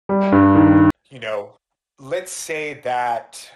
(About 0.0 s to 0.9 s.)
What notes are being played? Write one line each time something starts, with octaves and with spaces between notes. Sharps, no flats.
G3
G2
D#3